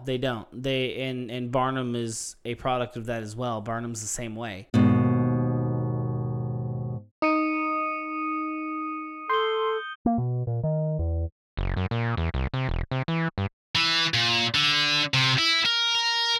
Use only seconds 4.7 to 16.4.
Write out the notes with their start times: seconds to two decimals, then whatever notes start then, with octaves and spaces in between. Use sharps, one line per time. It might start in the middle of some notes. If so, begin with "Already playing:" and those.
4.74 D#2 G#2 B2
7.22 D#4 D#6 C#7 D#7
9.30 A4 C6 G6 G7
10.06 A#3
10.18 B2
10.47 A#2
10.63 D#3
10.99 E2
11.57 F#1
11.77 F#2
11.91 A#2
12.17 E2
12.34 C2
12.54 C3
12.69 E1
12.91 C3
13.08 E3
13.38 G2
13.76 E3
14.14 A#2
14.55 D3
15.14 C3
15.38 E4
15.65 A#4